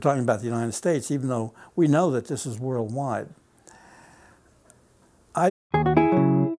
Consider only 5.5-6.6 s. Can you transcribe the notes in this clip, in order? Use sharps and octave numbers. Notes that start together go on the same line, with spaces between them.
D#2 G#4
F#4
E4 G#4
C#3 F#3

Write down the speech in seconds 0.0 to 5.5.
talking about the United States, even though we know that this is worldwide, I